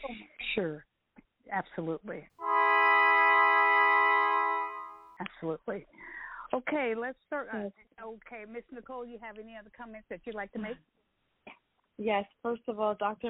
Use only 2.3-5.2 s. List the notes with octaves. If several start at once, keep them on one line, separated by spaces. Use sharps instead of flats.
E4 G#4 B5 C6 D#6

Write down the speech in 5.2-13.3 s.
Absolutely. Okay, let's start. Uh, okay, Miss Nicole, you have any other comments that you'd like to make? Yes, first of all, Dr.